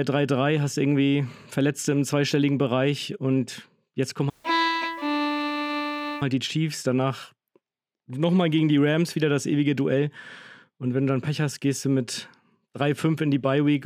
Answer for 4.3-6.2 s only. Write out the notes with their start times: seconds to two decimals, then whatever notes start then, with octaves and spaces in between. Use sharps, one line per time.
4.46 E4
4.99 D4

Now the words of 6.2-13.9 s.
halt die Chiefs, danach nochmal gegen die Rams, wieder das ewige Duell. Und wenn du dann Pech hast, gehst du mit 3-5 in die Bye-Week